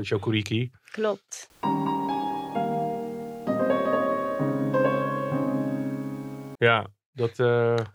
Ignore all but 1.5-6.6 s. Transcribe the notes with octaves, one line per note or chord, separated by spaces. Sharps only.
D#3 G3 C#4 A#5
A#5
G#5
D#3 G3 A#3 F5
A#2 G3 C4 D#5
C5
C#5
D#5
C#5
C#3 G#3 C4 D#4
C5
C#5
C#3 G#3 C4 D#4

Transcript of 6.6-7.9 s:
Ja, dat... eh,